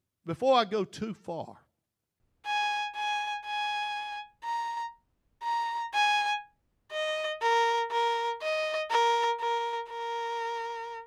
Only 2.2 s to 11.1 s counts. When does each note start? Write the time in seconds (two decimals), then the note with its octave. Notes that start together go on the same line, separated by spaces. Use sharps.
2.46 G#5
2.96 G#5
3.46 G#5
4.45 A#5
5.44 A#5
5.94 G#5
6.92 D#5
7.42 A#4
7.92 A#4
8.42 D#5
8.91 A#4
9.41 A#4
9.90 A#4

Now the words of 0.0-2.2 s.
before I go too far,